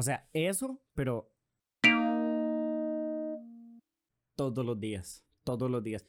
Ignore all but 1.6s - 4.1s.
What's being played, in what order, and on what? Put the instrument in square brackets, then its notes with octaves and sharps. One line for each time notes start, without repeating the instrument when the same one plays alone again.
[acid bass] A#3 [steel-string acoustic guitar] D#4 [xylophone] B6 D7 F7